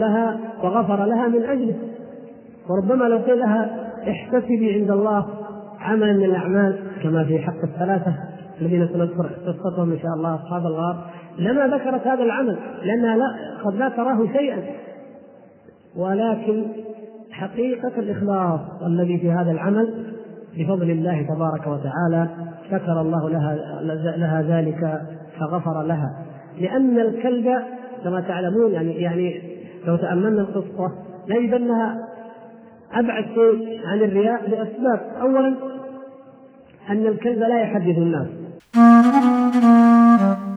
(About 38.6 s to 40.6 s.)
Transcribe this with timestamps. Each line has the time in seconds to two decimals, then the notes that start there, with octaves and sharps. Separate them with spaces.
38.74 A#3
39.03 B3
39.12 C#4
39.21 B3
39.52 B3
39.61 A#3
40.18 G3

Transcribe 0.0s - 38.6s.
لها وغفر لها من أجله. وربما لو قيل لها احتسبي عند الله عملا من الأعمال كما في حق الثلاثة. الذين سنذكر قصتهم إن شاء الله أصحاب الغار. لما ذكرت هذا العمل لأنها لا قد لا تراه شيئا. ولكن حقيقة الإخلاص الذي في هذا العمل بفضل الله تبارك وتعالى شكر الله لها لها ذلك فغفر لها. لأن الكلب كما تعلمون يعني يعني لو تأملنا القصة نجد أنها أبعد شيء عن الرياء لأسباب أولا أن الكلب لا يحدث الناس.